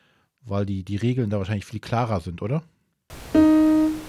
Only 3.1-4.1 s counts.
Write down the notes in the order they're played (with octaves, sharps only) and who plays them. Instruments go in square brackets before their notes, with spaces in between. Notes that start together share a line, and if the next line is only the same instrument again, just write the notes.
[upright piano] D#4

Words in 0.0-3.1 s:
weil die, die Regeln da wahrscheinlich viel klarer sind, oder?